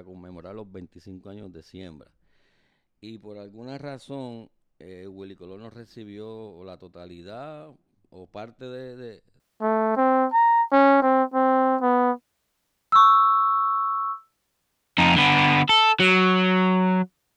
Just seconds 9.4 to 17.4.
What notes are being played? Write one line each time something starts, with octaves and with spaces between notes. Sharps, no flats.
A3
C4
A#5
C#4
C4
C4
B3
C#6 E6
F2 D#4
D3 B3
A4
F#3